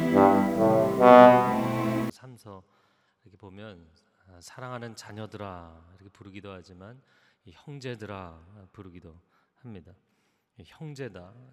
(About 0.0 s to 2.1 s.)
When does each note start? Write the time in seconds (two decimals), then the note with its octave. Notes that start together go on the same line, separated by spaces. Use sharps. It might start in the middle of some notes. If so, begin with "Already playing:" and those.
Already playing: E3 G3 B3 E4
0.13 G2
0.56 A2 C3 D#3 G3
1.00 B2
1.43 B2 A3 C4 E4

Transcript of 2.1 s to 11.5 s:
3서 이렇게 보면 아, 사랑하는 자녀들아 이렇게 부르기도 하지만 이 형제들아 부르기도 합니다. 이 형제다.